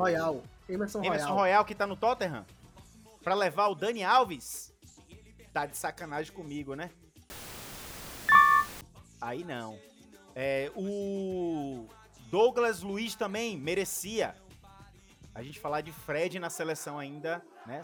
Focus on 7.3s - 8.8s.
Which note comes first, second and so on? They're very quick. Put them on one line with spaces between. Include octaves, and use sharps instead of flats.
A6 C#6 D6